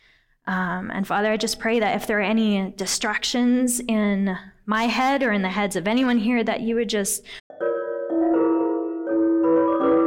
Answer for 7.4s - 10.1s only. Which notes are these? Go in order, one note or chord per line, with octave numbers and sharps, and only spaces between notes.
D#5
F4 A#4 C#5 D5
E4 E5
F4 F5
F4 G#4 A#4 C5 A#5
E4 A4 C#5
B4 B5
C#5 C#6
D5 D6
D#6
C#4 E4 G#4 B4 D5 D6